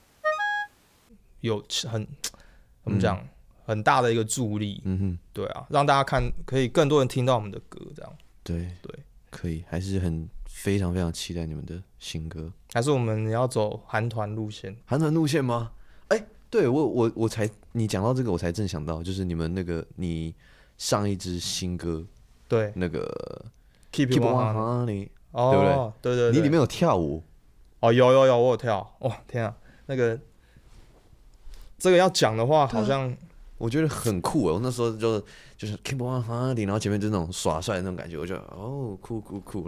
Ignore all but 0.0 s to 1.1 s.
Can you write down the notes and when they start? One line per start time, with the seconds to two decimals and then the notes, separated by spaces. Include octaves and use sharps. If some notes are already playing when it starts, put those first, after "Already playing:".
0.25 D#5
0.32 D#6
0.39 G#5